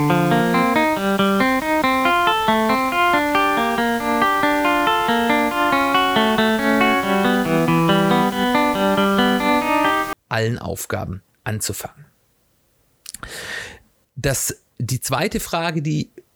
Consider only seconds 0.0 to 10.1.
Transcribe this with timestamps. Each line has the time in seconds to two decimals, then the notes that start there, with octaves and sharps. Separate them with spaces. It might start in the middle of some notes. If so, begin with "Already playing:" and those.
Already playing: D3
0.10 F3
0.31 A#3
0.54 C4
0.76 D#4
0.97 G3
1.19 G3
1.40 C4
1.62 D#4
1.84 C4
2.05 F4
2.27 A4
2.48 A3
2.69 C4
2.92 F4
3.13 D4
3.35 G4
3.57 A#3
3.78 A#3
4.00 D4
4.22 G4
4.43 D4
4.65 F4
4.87 A4
5.08 A#3
5.30 D4
5.51 F4
5.72 C#4
5.94 F#4
6.16 A3
6.38 A3
6.59 C#4
6.81 F#4
7.03 G3
7.25 B3
7.45 E3
7.68 E3
7.89 G3
8.11 B3
8.32 B3
8.55 D4
8.75 G3
8.97 G3
9.18 B3
9.40 D4
9.62 D#4
9.85 G4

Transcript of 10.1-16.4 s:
allen Aufgaben anzufangen. Das, die zweite Frage, die